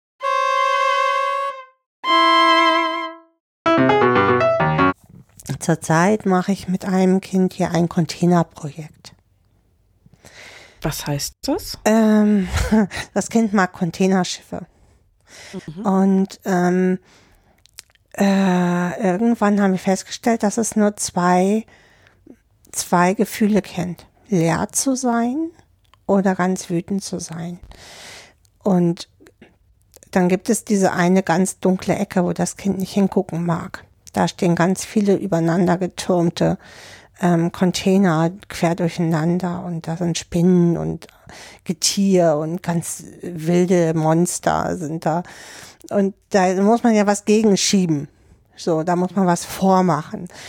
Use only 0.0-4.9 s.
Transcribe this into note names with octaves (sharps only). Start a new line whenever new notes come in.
C5 C#5
E4 C6
E4
C3
G#4
B2
G2
B2
E5
D#2
F#2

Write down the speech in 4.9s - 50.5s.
Zurzeit mache ich mit einem Kind hier ein Containerprojekt. Was heißt das? Ähm, das Kind mag Containerschiffe. Und ähm, äh, irgendwann haben wir festgestellt, dass es nur zwei, zwei Gefühle kennt. Leer zu sein oder ganz wütend zu sein. Und dann gibt es diese eine ganz dunkle Ecke, wo das Kind nicht hingucken mag. Da stehen ganz viele übereinander getürmte ähm, Container quer durcheinander und da sind Spinnen und Getier und ganz wilde Monster sind da. Und da muss man ja was gegenschieben. So, da muss man was vormachen.